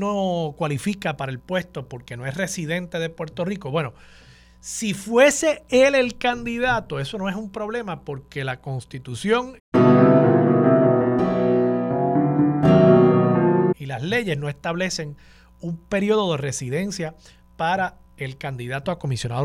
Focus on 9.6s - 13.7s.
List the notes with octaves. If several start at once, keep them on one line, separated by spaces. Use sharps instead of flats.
B2 D3 G3 B3 E4 A4
C3
A#2
B2
C3
B2
B2
F#3 B3 E4 G4
C#3
D3
D3
C3 D#3 F#3 A#3
C3
B2
B2
F3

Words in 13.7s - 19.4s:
y las leyes no establecen un periodo de residencia para el candidato a comisionado